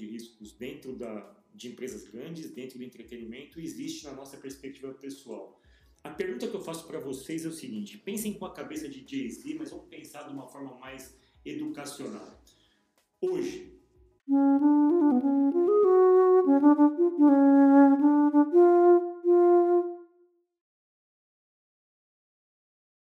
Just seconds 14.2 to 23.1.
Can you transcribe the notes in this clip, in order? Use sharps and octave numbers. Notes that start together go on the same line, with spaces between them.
C#4
D4
F4
D4
B3
C#4
F4
G#4
F#4
C#4
D4
D4
F4
D4
C#4
D4
D4
F4
F4